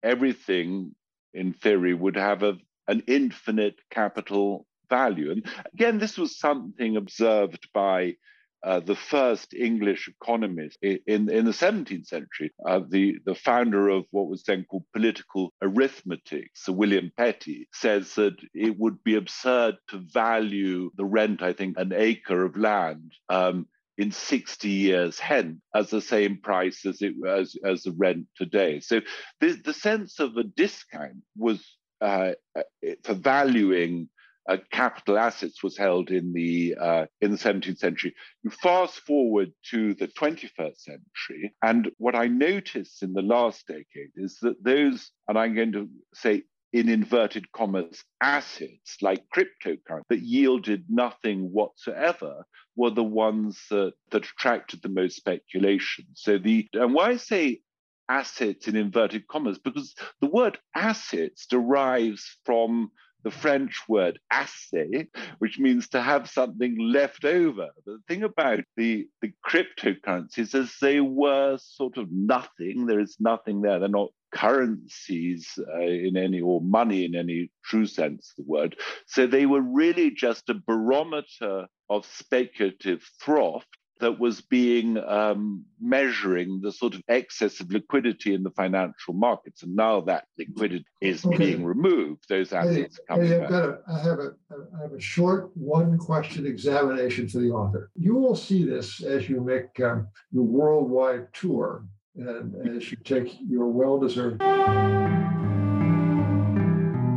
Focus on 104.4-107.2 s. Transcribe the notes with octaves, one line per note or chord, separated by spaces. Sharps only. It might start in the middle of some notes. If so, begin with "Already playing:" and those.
Already playing: G4
G#2
E3 G3
G#2 D4
E3 G3
G#2
E3 G3
B2